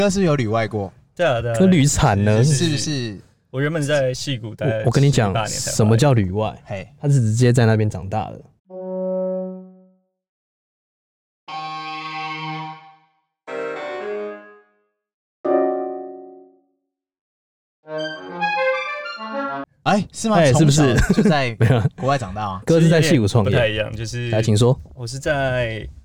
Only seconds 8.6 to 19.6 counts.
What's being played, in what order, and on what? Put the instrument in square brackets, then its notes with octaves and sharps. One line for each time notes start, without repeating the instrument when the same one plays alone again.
[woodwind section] F#3
[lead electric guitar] D#3 [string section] G5
[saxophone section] D#3 G3 C4 A#4 E5
C3 D4 F#4
G#2 G#3
[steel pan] C#4 F4 F#4 D5 D#5
[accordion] D#3
G6
F#2
F3
G#5
C5
D6
D5
F6
A3
C#4
C#3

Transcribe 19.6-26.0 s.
哎，是吗？哎是不是从小就 在没有？国外长大啊？哥是在戏谷创业。不太一样，就是来，请说。我是在